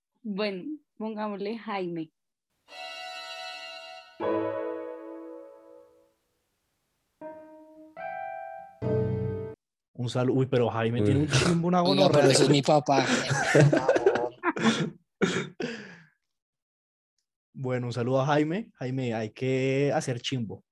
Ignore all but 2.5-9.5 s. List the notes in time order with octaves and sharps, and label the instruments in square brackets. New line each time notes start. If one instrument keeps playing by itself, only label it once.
[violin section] E5 F#5 A#5 F6 F#6
[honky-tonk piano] E4 A4 B4 C#5 D#5
[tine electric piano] D#4
E5 F#5 G5
[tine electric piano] B1 G2 C3 [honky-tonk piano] A3 D#4